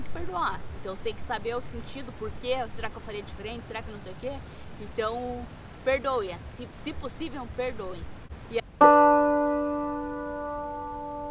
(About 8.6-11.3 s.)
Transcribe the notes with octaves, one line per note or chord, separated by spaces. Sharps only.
D4 B4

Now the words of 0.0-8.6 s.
que perdoar. Então você tem que saber o sentido, por quê, será que eu faria diferente, será que não sei o quê. Então, perdoe, se, se possível, perdoe. E